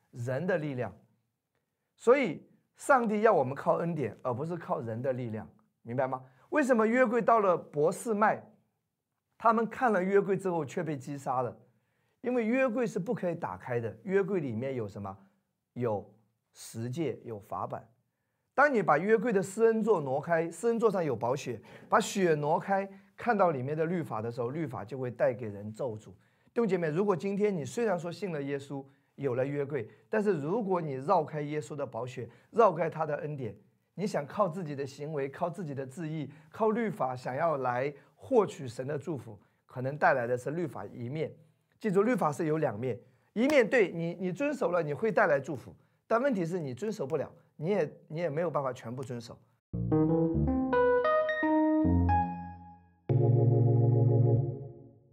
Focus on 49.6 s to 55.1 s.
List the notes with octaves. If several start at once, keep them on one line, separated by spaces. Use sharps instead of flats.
A#1
D#3
E3
D2
C4
B4
D#5
A#6
D#4
F2
G#5
A#2 C#3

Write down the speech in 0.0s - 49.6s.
人的力量。所以，上帝要我们靠恩典，而不是靠人的力量，明白吗？为什么约柜到了博士麦，他们看了约柜之后却被击杀了？因为约柜是不可以打开的，约柜里面有什么？有十诫，有法版。当你把约柜的施恩座挪开，施恩座上有宝血，把血挪开，看到里面的律法的时候，律法就会带给人咒诅。弟兄姐妹，如果今天你虽然说信了耶稣，有了约柜，但是如果你绕开耶稣的宝血，绕开他的恩典，你想靠自己的行为，靠自己的志意，靠律法想要来获取神的祝福，可能带来的是律法一面。记住，律法是有两面，一面对你，你遵守了，你会带来祝福。但问题是你遵守不了，你也你也没有办法全部遵守，